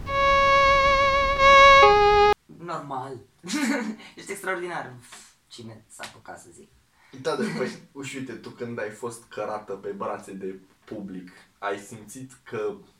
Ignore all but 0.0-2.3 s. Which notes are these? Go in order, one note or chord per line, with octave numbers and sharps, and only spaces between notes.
C#5
C#5
G#4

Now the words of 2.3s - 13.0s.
normal, ești extraordinar. Cine s-a apucat să zic? Da, da, păi, uși, uite, tu când ai fost cărată pe brațe de public, ai simțit că,